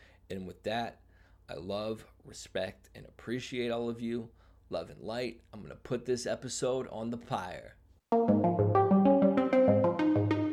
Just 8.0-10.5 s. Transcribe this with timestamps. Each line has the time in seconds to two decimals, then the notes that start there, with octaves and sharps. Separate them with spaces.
8.12 A#3
8.28 G#2
8.44 F3
8.59 G#2
8.75 G4
8.91 G3
9.05 C#4
9.22 G3
9.37 C4
9.53 C4
9.68 G#2
9.84 F3
9.99 D#4
10.16 G#2
10.31 D#4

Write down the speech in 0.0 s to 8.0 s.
And with that, I love, respect, and appreciate all of you. Love and light. I'm going to put this episode on the pyre.